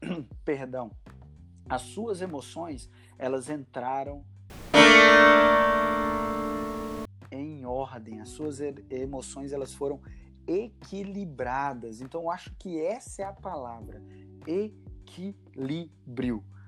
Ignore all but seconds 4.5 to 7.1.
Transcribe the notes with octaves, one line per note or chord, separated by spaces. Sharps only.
A3 A#3 D4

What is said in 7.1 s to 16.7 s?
em ordem, as suas emoções, elas foram equilibradas. Então, eu acho que essa é a palavra, equilíbrio.